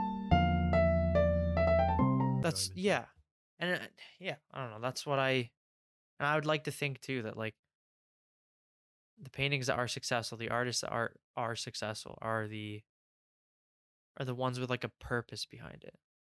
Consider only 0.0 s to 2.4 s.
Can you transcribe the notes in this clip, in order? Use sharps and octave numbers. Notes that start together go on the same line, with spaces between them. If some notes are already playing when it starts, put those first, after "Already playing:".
Already playing: G3 A#3 A5
E2 D3 F3 A#3 F5
E5
D5
E5
E5
G5
A5
C3 G3 C4 C6
A#5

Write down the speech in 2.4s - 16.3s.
That's yeah, and uh, yeah, I don't know. That's what I, and I would like to think too that like the paintings that are successful, the artists that are are successful, are the are the ones with like a purpose behind it,